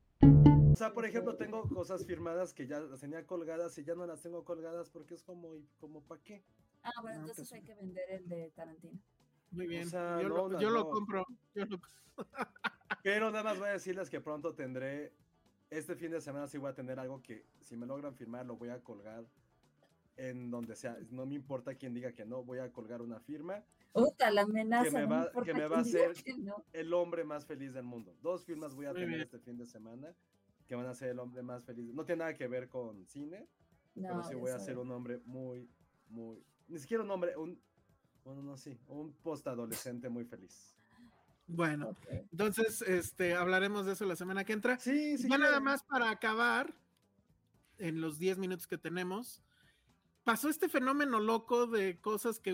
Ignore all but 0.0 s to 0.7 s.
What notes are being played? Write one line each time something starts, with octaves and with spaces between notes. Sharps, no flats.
E1 D2 D3 C#4
D4